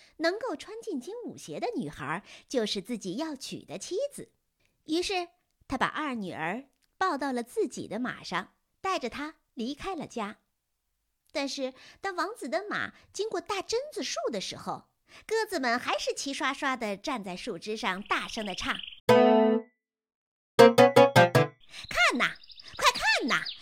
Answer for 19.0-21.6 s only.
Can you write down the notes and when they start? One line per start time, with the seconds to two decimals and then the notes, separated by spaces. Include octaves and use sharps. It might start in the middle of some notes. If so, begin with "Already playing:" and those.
19.09 A3 B3
20.59 A#3 C4
20.78 B3 C#4
20.96 B3 C#4
21.16 F3 G3
21.35 D3 E3